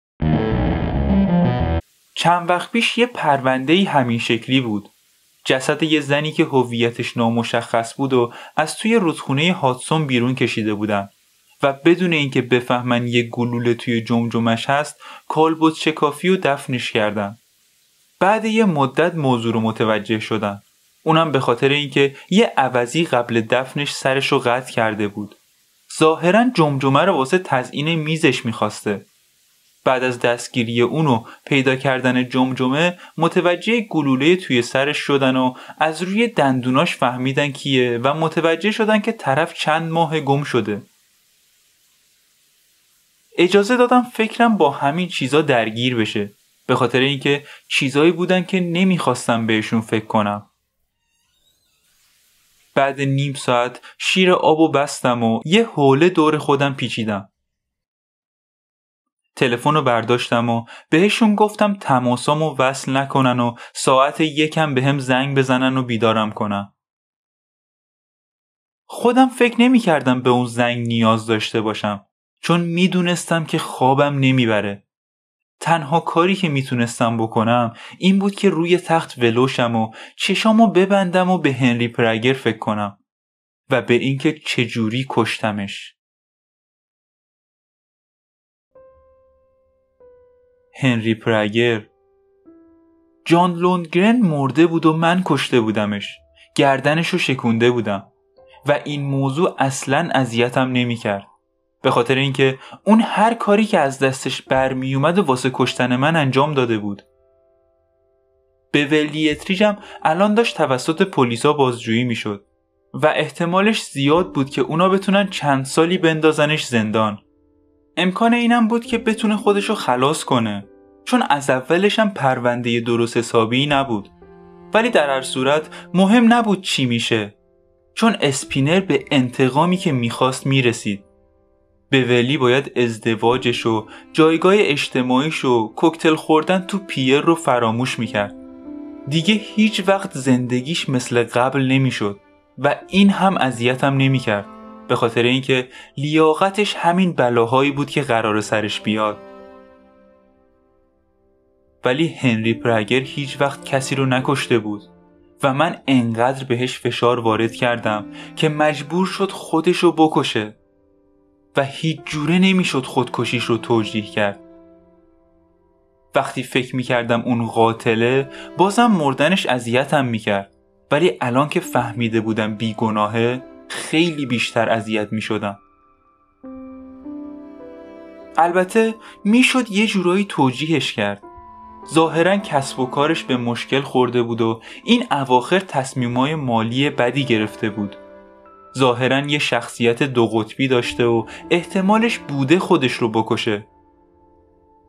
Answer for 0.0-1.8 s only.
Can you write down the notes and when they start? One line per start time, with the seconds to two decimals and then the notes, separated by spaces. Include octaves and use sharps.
0.22 D#2
0.33 A2
0.52 B1
0.66 E2
0.80 A1
0.94 C#2
1.09 G3
1.28 F3
1.44 B2
1.60 E2